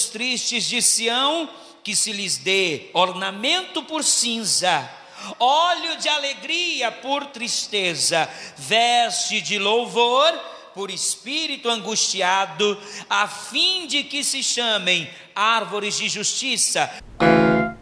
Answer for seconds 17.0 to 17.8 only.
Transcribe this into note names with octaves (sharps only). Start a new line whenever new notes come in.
D2 C#3 E3 F5